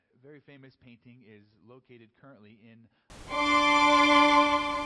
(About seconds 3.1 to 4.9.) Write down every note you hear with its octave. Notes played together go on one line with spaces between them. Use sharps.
D4 C6 D6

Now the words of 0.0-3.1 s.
very famous painting is located currently in